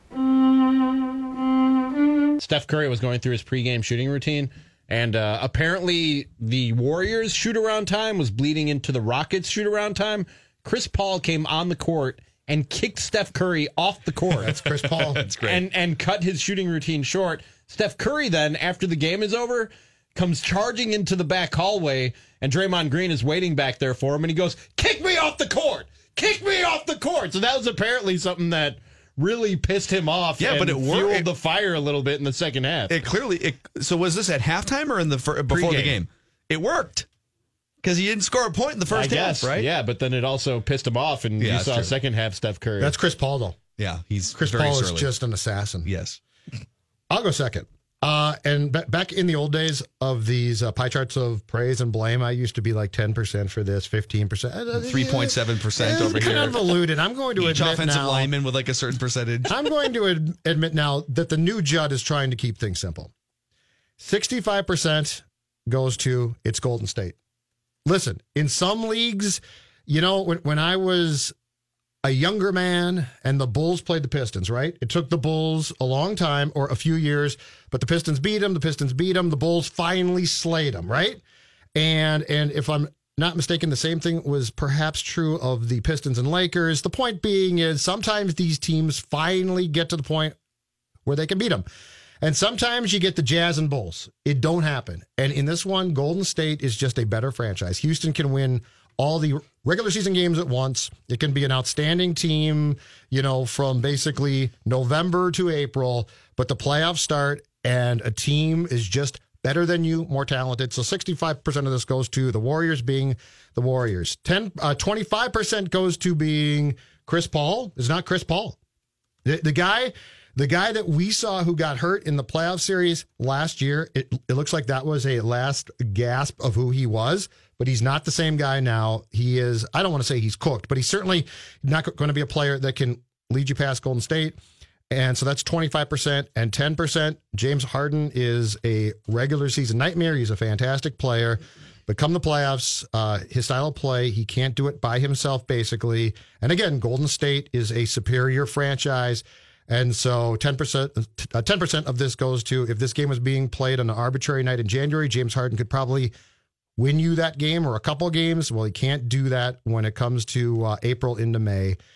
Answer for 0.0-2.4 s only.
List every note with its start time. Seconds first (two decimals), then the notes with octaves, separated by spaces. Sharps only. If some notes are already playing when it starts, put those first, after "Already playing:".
0.13 C4
1.34 C4
1.94 D4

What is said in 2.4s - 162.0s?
Steph Curry was going through his pregame shooting routine. And uh, apparently, the Warriors' shoot around time was bleeding into the Rockets' shoot around time. Chris Paul came on the court and kicked Steph Curry off the court. That's Chris Paul. That's great. and and cut his shooting routine short. Steph Curry then, after the game is over, comes charging into the back hallway, and Draymond Green is waiting back there for him, and he goes, "Kick me off the court! Kick me off the court!" So that was apparently something that really pissed him off. Yeah, and but it worked. fueled It- the fire a little bit in the second half. It clearly. It, so was this at halftime or in the fir- before the Pre-game. game? It worked because he didn't score a point in the I first guess, half, right? Yeah, but then it also pissed him off, and Yeah, you saw true. second half Steph Curry. That's Chris Paul, though. Yeah, he's Chris very Paul is just an assassin. yes. I'll go second. Uh, and ba- back in the old days of these uh, pie charts of praise and blame, I used to be like 10% for this, 15%. Uh, 3.7% over Kind here. of alluded. I'm going to Each admit offensive now, lineman with like a certain percentage. I'm going to ad- admit now that the new Judd is trying to keep things simple. 65% goes to it's Golden State. Listen, in some leagues, you know, when, when I was a younger man and the Bulls played the Pistons, right? It took the Bulls a long time or a few years, but the Pistons beat them. The Pistons beat them. The Bulls finally slayed them, right? And and if I'm not mistaken, the same thing was perhaps true of the Pistons and Lakers. The point being is sometimes these teams finally get to the point where they can beat them. And sometimes you get the Jazz and Bulls. It don't happen. And in this one, Golden State is just a better franchise. Houston can win all the regular season games at once. It can be an outstanding team, you know, from basically November to April, but the playoffs start and a team is just better than you, more talented. So 65% of this goes to the Warriors being the Warriors. 10 uh, 25% goes to being Chris Paul. Is not Chris Paul. The, the guy, the guy that we saw who got hurt in the playoff series last year, it, it looks like that was a last gasp of who he was, but he's not the same guy now. He is, I don't want to say he's cooked, but he's certainly not going to be a player that can lead you past Golden State. And so that's 25% and 10%. James Harden is a regular season nightmare. He's a fantastic player. But come the playoffs, uh, his style of play, he can't do it by himself, basically. And again, Golden State is a superior franchise. And so 10%, uh, 10% of this goes to if this game was being played on an arbitrary night in January, James Harden could probably win you that game or a couple games. Well, he can't do that when it comes to uh, April into May.